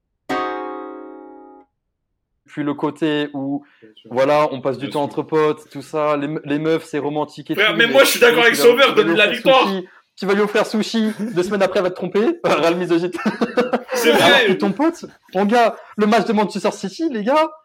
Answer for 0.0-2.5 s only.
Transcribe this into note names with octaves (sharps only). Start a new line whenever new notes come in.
C#4 D#4 F#4 G#4 C5